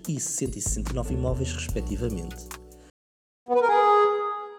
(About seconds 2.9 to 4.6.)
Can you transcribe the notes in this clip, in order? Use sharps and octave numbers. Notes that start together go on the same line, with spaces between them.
B3
B4
A#4
G#4